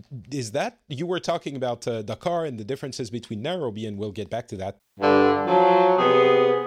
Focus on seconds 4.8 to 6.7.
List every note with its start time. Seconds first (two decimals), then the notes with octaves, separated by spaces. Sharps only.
5.00 G2 D3
5.47 F3 F#3
5.98 C3 B3 G#4